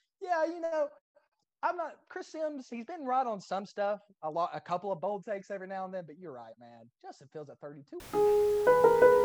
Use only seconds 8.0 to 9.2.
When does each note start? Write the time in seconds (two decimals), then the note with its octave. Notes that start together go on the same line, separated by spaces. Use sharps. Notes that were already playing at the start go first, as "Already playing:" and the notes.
8.13 G#4
8.67 B4
8.84 A#4
9.02 B4